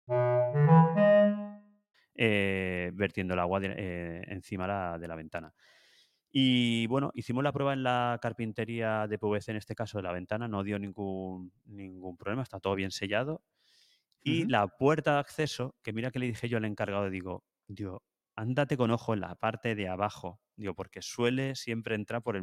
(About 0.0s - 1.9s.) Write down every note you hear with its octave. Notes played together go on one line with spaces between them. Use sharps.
B2
D3
E3
G#3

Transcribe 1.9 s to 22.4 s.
eh, vertiendo el agua eh, encima de la ventana. Y bueno, hicimos la prueba en la carpintería de PVC, en este caso de la ventana, no dio ningún, ningún problema, está todo bien sellado. Y la puerta de acceso, que mira que le dije yo al encargado, digo, digo, ándate con ojo en la parte de abajo, digo, porque suele siempre entrar por el